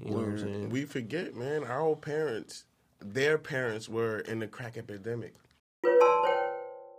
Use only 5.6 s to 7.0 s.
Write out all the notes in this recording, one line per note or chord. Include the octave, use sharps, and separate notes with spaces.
F4 B4 C#5
D5 G#5 A5 C6 E6
C5 C#5 G5